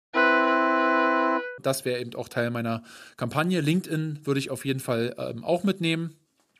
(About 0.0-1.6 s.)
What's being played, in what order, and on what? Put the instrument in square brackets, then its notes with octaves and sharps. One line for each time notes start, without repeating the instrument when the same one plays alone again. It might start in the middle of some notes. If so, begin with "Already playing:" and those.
[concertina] C4 E4 [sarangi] B4
[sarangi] B4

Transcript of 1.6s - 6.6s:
das wäre eben auch Teil meiner Kampagne. LinkedIn würde ich auf jeden Fall ähm, auch mitnehmen.